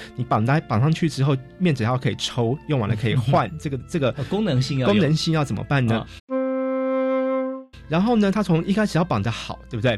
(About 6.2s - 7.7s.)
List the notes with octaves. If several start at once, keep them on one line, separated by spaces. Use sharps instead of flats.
C4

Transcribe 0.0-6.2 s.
你绑在绑上去之后，面纸盒可以抽，用完了可以换，这个这个功能性要功能性要怎么办呢？